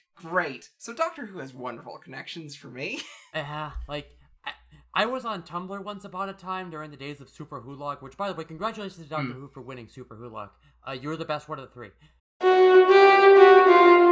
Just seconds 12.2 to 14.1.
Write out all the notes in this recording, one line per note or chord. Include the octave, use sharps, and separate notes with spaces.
F#4
G4
F#4
F4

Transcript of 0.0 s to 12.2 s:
great. So, Doctor Who has wonderful connections for me. Yeah, like I, I was on Tumblr once upon a time during the days of Superwholock, which by the way, congratulations to Doctor Hmm. Who for winning Superwholock. Uh, you were the best one of the three.